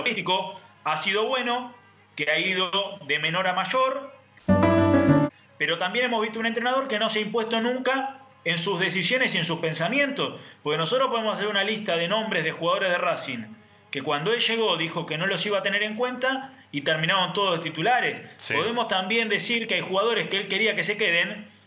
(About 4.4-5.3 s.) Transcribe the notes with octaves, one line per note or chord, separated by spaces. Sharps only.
G2 F#3 B3 D4
E4
D4
C#4
D3 A#3 C#4 D4